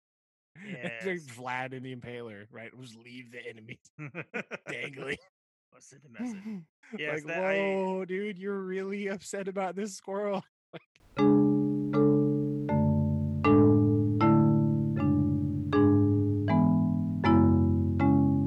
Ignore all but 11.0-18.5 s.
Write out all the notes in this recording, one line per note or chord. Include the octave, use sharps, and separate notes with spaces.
C#3 G#3 D4 G#4
C#3 G#3 D4 A4
F#2 D3 A3
A2 G#3 D4 A4
D3 A3 E4
F#2 C#3 G#3 D4
G#2 G#3 D4 G#4
E3 G#3 B3
F#2 C#3 G#3 B3 E4
C#3 G#3 C#4 E4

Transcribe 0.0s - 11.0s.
Like Yes. Vlad and the Impaler, right? Just leave the enemies dangling. What's the message? Yes, like, that I- whoa, dude, you're really upset about this squirrel.